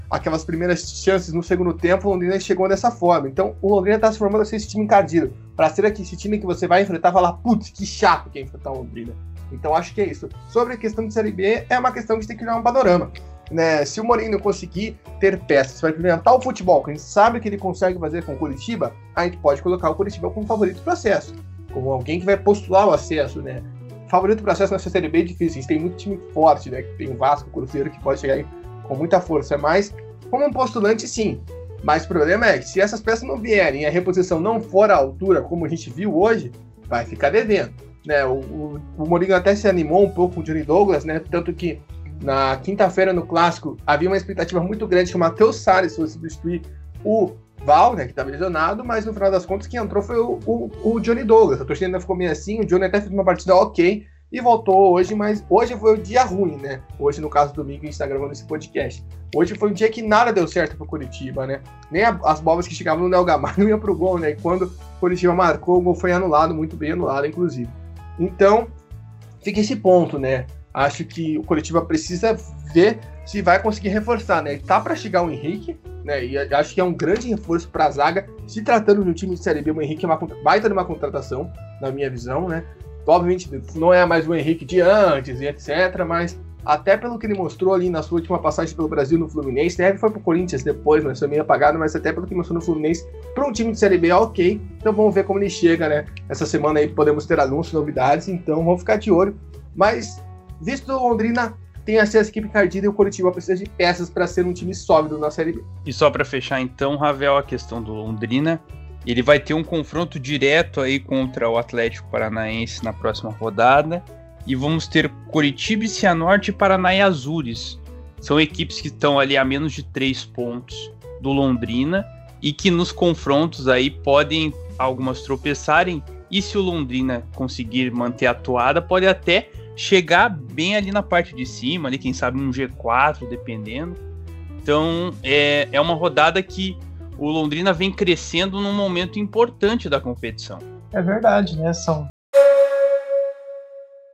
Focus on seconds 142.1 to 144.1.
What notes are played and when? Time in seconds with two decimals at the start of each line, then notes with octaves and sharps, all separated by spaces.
142.34 C#5
142.55 C#5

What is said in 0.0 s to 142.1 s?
aquelas primeiras chances no segundo tempo, o Londrina chegou dessa forma. Então, o Londrina está se formando assim, esse time encardido. Para ser aqui esse time que você vai enfrentar, falar, putz, que chato que é enfrentar o Londrina. Então, acho que é isso. Sobre a questão de Série B, é uma questão de ter que criar um panorama. Né? Se o Mourinho conseguir ter peças para implementar o futebol, que a gente sabe que ele consegue fazer com o Curitiba, a gente pode colocar o Curitiba como favorito do processo. Como alguém que vai postular o acesso, né? Favorito do acesso nessa Série B é difícil. A gente tem muito time forte, né? Tem Vasco, o Cruzeiro, que pode chegar aí com muita força. Mas, como um postulante, sim. Mas o problema é que se essas peças não vierem e a reposição não for à altura, como a gente viu hoje, vai ficar devendo. Né? O, o, o Mourinho até se animou um pouco com o Johnny Douglas, né? Tanto que na quinta-feira no clássico havia uma expectativa muito grande que o Matheus Salles fosse substituir o Val, né, que estava lesionado, mas no final das contas quem entrou foi o, o, o Johnny Douglas. A torcida ainda ficou meio assim, o Johnny até fez uma partida ok, e voltou hoje, mas hoje foi o dia ruim, né? Hoje, no caso, domingo, a gente está gravando esse podcast. Hoje foi um dia que nada deu certo pro Curitiba, né? Nem a, as bolas que chegavam no Nel Gamalho iam pro gol, né? E quando o Curitiba marcou, o gol foi anulado, muito bem anulado, inclusive. Então, fica esse ponto, né? Acho que o Curitiba precisa ver se vai conseguir reforçar, né? Tá para chegar o Henrique, né? E acho que é um grande reforço para a zaga. Se tratando de um time de Série B, o Henrique é uma baita de uma contratação, na minha visão, né? Obviamente não é mais o Henrique de antes e etc, mas até pelo que ele mostrou ali na sua última passagem pelo Brasil no Fluminense, deve foi pro Corinthians depois, mas foi meio apagado, mas até pelo que mostrou no Fluminense, para um time de Série B, ok. Então vamos ver como ele chega, né? Essa semana aí podemos ter anúncios, novidades, então vamos ficar de olho. Mas, visto o Londrina tem essa equipe cardida e o Curitiba precisa de peças para ser um time sólido na Série B. E só para fechar então, Ravel, a questão do Londrina, ele vai ter um confronto direto aí contra o Atlético Paranaense na próxima rodada. E vamos ter Curitiba e Cianorte e Paraná e Azures. São equipes que estão ali a menos de três pontos do Londrina e que nos confrontos aí podem algumas tropeçarem. E se o Londrina conseguir manter a toada, pode até chegar bem ali na parte de cima, ali, quem sabe um G4, dependendo. Então é, é uma rodada que o Londrina vem crescendo num momento importante da competição. É verdade, né? São,